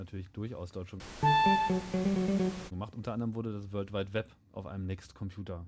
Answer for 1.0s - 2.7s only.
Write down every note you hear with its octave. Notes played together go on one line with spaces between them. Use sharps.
D3 A5
G3
F#3
F#3
G3
F#3
G3
F#3